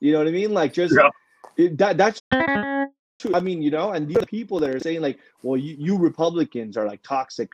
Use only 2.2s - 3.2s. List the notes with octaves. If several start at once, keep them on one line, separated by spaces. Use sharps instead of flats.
C4
E4
C#4
G#3
C#4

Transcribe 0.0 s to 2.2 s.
You know what I mean? Like, just Yeah. it, that. That's